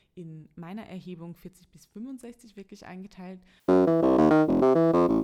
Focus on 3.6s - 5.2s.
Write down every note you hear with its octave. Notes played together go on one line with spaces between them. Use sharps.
F#2
E3
C2
D#2
D#3
F1
C3
E3
F2
A1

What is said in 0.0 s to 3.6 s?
in meiner Erhebung 40 bis 65 wirklich eingeteilt,